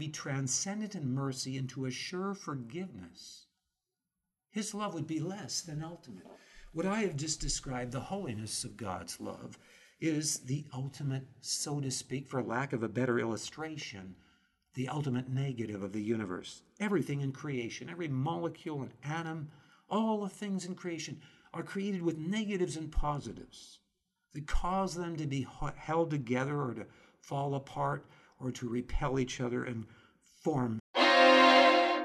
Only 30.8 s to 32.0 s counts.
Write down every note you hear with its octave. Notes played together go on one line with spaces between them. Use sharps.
C4 D#4 F4 C5 C#5 F5